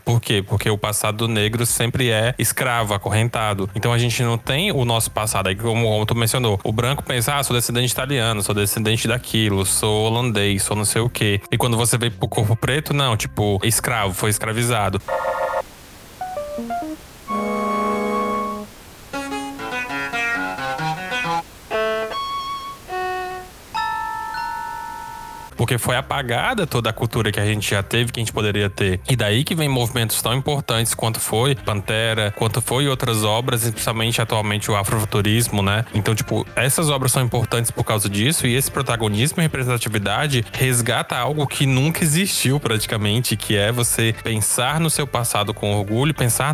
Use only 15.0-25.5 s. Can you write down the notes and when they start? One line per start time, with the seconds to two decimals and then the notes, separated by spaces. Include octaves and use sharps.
15.08 C5 C#5 D#5 F5 A5 A#5
16.21 F#5
16.37 D5
16.58 A#3
16.70 F5
16.82 D#4
17.29 G2 G#3 A#3 C#6
19.13 C#4
19.31 G#4
19.59 A2
19.71 B3
19.89 C#3
20.13 A#3
20.35 F#2
20.58 C3
20.78 D#3
20.97 F#3
21.11 B3
21.24 E3
21.71 A3
22.13 C#6
22.89 F#4
23.75 A5 A#5 E6 A6
24.34 A#5 F#6